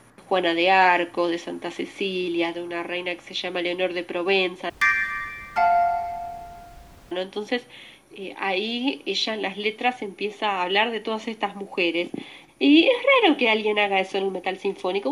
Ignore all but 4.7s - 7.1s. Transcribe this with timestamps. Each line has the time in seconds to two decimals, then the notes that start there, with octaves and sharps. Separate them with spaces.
4.81 D6 G6 A6 A#6 C7 D7
5.56 F5 F#5 A5 F6